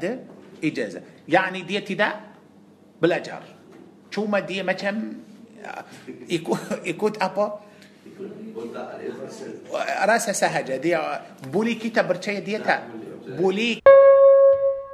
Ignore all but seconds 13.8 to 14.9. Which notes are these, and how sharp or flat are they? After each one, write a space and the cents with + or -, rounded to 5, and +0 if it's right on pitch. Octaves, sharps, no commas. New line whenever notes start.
C#5 -20